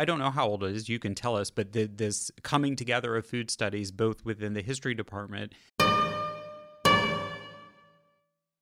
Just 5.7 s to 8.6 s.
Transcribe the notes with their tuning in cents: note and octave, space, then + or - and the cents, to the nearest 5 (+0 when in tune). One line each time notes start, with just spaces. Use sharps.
D5 +45
D5 -25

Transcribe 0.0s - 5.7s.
don't know how old it is. You can tell us, but the, this coming together of food studies, both within the history department